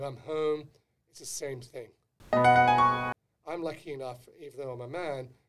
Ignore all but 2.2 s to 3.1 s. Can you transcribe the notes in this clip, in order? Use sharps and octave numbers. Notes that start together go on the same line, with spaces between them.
B2 B3 D#5
F#5
F#5
G#5
C#6